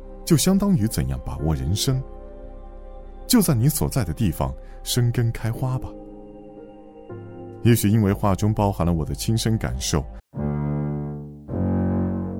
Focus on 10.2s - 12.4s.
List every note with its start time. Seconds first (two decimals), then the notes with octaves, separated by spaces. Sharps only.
10.35 D2
11.49 F#1